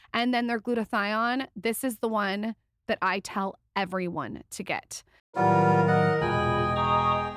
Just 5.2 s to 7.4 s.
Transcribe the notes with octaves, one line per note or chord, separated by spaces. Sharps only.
A2 D#3 F#3 G3 B3 F4 A#4
D#5 F#5
E1 A#2 C#3 D#5 G5 G#5 B5
G#4 G5 A#5 C#6 D#6